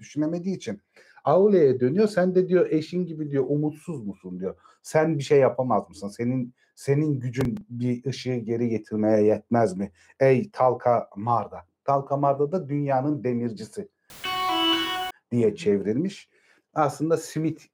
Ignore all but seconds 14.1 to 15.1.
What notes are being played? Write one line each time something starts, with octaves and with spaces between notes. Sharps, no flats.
F#4
E4
F#4